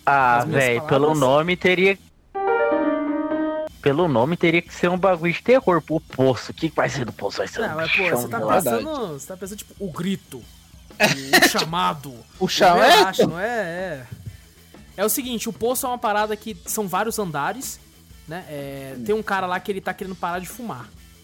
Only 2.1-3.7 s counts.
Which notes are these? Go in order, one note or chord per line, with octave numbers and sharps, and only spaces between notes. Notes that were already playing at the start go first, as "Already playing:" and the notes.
G4
A#4
D5
D#4
D4
D#4
D#4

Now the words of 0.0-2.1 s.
Ah, velho, pelo nome teria.